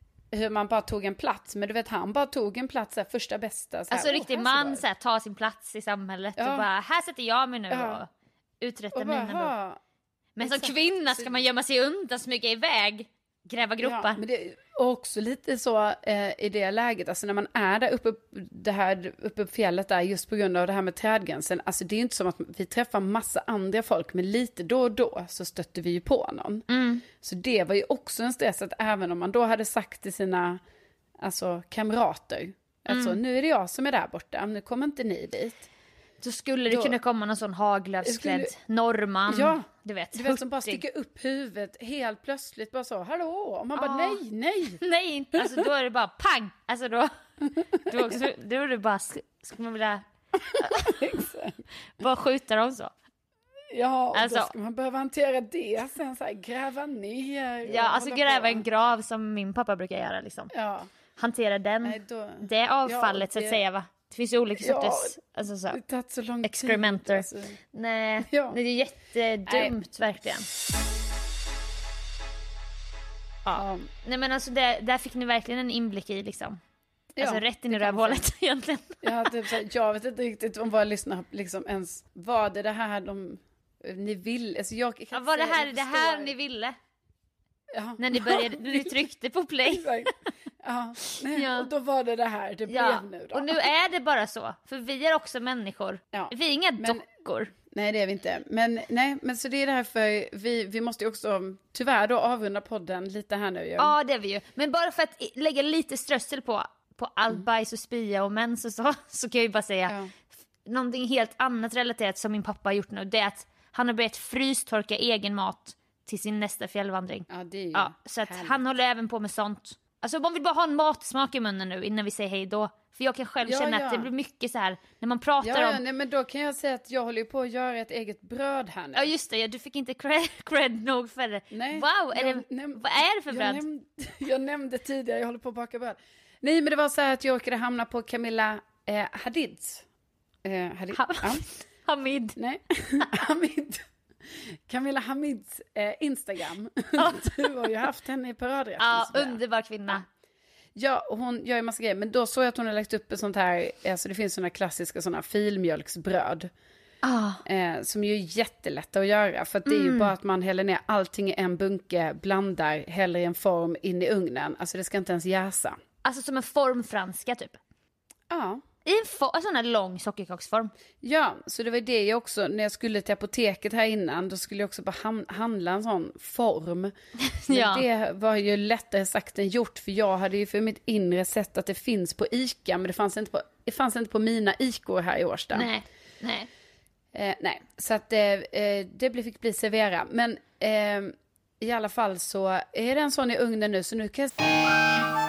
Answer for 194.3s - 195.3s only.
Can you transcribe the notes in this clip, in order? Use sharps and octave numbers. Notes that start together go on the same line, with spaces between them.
D#3 A#3 G#5
E6 F6 G6
D6
A5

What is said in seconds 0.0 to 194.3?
hur man bara tog en plats. Men du vet, han bara tog en plats, här, första bästa. Så här, alltså "Åh, riktig man så här, tar sin plats i samhället Ja. och bara, här sätter jag mig nu Ja. och uträttar mina behov. "Ha." Men som exakt. kvinna ska man gömma sig undan, smyga iväg, gräva gropar. Ja, men det är också lite så eh, i det läget, alltså när man är där uppe, det här, uppe på fjället där just på grund av det här med trädgränsen, alltså det är inte som att vi träffar massa andra folk, men lite då och då så stötte vi ju på någon. Mm. Så det var ju också en stress att även om man då hade sagt till sina alltså, kamrater, alltså Mm. nu är det jag som är där borta, nu kommer inte ni dit. Då skulle det Då- kunna komma någon sån haglöfsklädd Skulle- norrman. Ja, du vet. Du vet som bara sticker upp huvudet helt plötsligt, bara så, hallå, och man bara Ja. nej, nej. Nej, inte- alltså då är det bara pang! Alltså då, då, också, då är det bara, ska man vilja bara skjuta dem så. Ja, och Alltså- då ska man behöva hantera det sen så här, gräva ner. Ja, alltså gräva på. en grav som min pappa brukar göra liksom. Ja, Hantera den, nej då. det avfallet Ja, så att det- säga va. Det finns ju olika Ja, sorters, alltså så. Det tagit så lång Experimenter. tid. Alltså. Nej, Ja. det är jättedumt verkligen. Ja. Nej men alltså det, där fick ni verkligen en inblick i liksom. Ja, alltså rätt in i rövhålet egentligen. Ja, typ så här, jag vet inte riktigt om våra lyssnare liksom ens, var det det här de, ni vill, alltså jag kan Ja, var det här det här ni ville? Ja. När ni började, när ni tryckte på play? Ja, Ja. och då var det det här det Ja, blev nu då. och nu är det bara så. För vi är också människor. Ja, Vi är inga men- dockor. Nej, det är vi inte. Men, nej, men så det är därför vi, vi måste ju också tyvärr då avrunda podden lite här nu ju. Ja, det är vi ju. Men bara för att lägga lite strössel på, på allt bajs och spya och mens och så, så kan jag ju bara säga Mm. Ja. någonting helt annat relaterat som min pappa har gjort nu. Det är att han har börjat frystorka egen mat till sin nästa fjällvandring. Ja, det är ju Ja, så att härligt. han håller även på med sånt. Alltså man vill bara ha en matsmak i munnen nu innan vi säger hej då. För jag kan själv Ja, känna ja. att det blir mycket så här när man pratar Ja, ja om... nej, men då kan jag säga att jag håller på att göra ett eget bröd här nu. Ja just det, ja, du fick inte cred, cred nog för det. Nej, wow, är jag det, näm- vad är det för jag bröd? Nämnde, jag nämnde tidigare, jag håller på att baka bröd. Nej, men det var så här att jag råkade hamna på Camilla eh, Hadids. Eh, Hadid, Ha- ja. Hamid. Nej, Hamid. Camilla Hamids eh, Instagram. du har ju haft henne i paradrätten. Ja, underbar kvinna. Ja, och hon gör ju massa grejer. Men då såg jag att hon har lagt upp ett sånt här, alltså det finns såna klassiska såna filmjölksbröd. Ah. Eh, som ju är jättelätta att göra. För att det är Mm. ju bara att man häller ner allting i en bunke, blandar, häller i en form in i ugnen. Alltså det ska inte ens jäsa. Alltså som en formfranska typ. Ja. I en, en sån här lång sockerkaksform. Ja, så det var det jag också, när jag skulle till apoteket här innan, då skulle jag också bara ham- handla en sån form. Ja. det var ju lättare sagt än gjort, för jag hade ju för mitt inre sett att det finns på ICA, men det fanns inte på, det fanns inte på mina ICor här i Årsta. Nej, nej. Eh, nej, så att eh, eh, det fick bli servera. Men eh, i alla fall så är det en sån i ugnen nu, så nu kan jag